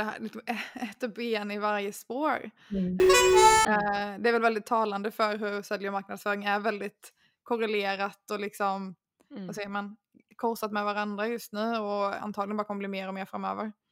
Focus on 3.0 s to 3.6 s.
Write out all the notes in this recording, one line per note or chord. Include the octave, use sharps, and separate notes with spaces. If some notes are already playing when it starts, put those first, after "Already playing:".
Already playing: F#4
C#5
B4
A4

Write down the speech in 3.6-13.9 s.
Eh, det är väl väldigt talande för hur sälj och marknadsföring är väldigt korrelerat och liksom, mm. vad säger man, korsat med varandra just nu och antagligen bara kommer bli mer och mer framöver.